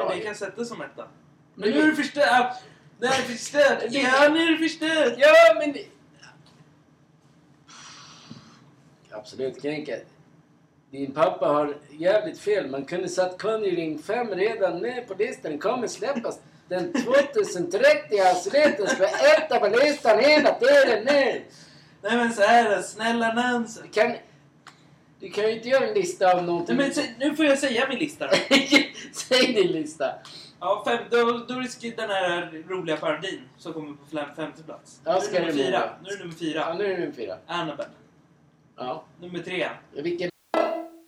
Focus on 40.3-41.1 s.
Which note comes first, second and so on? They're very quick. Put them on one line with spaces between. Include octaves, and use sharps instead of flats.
E4 E5 F5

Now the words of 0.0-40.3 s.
men bra. vi kan sätta som etta. Men Men nu är det förstört! Nu är det förstört! Ja, nu är det förstört! Ja, men... Absolut, Kenka. Din pappa har jävligt fel. Man kunde satt Conjuring 5 redan nu på listan. Den kommer släppas den 2030. Absolut, den ska vara etta på listan hela tiden nu. Nej men så här då, snälla Nansen. Du kan, du kan ju inte göra en lista av Nej, någonting. men sä- nu får jag säga min lista då. Säg din lista. Ja, fem, då, då är den här roliga parodin som kommer på fem, femte plats. Ja, nu, är nummer fyra. nu är det nummer Ja, fyra. nu är det nummer fyra. Annabelle. Ja. Nummer tre. Vilken